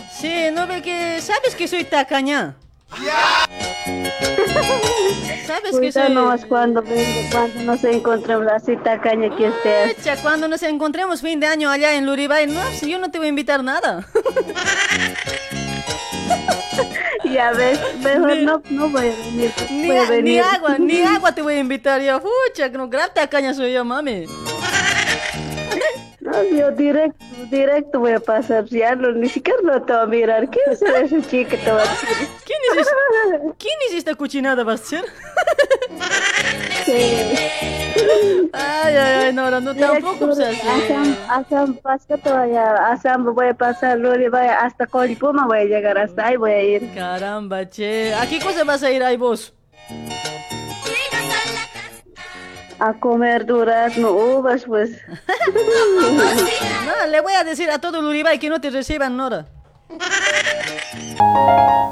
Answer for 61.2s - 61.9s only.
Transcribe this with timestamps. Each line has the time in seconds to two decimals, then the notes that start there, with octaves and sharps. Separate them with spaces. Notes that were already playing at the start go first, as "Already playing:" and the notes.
Already playing: G#2 G#5 A#5
61.35 C#4 A#5
61.48 F5
61.58 G#5
61.68 A#5